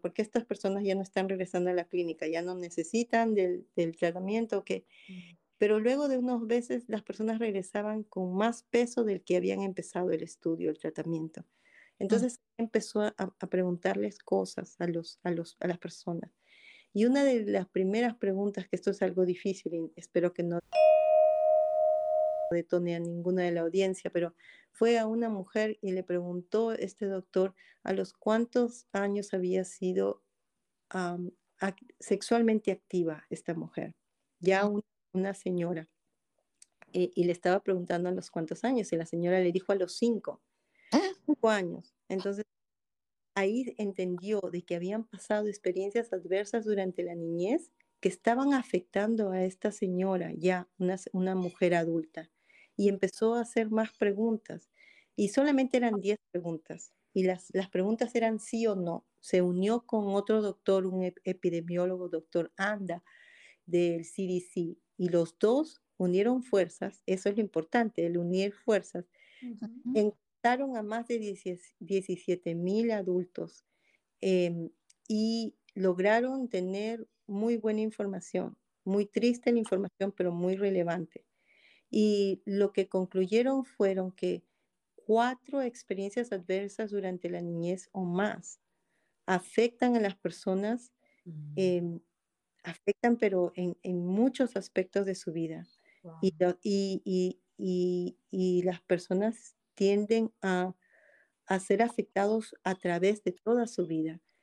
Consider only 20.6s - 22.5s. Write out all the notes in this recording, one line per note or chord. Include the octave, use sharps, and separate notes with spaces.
D#5 F5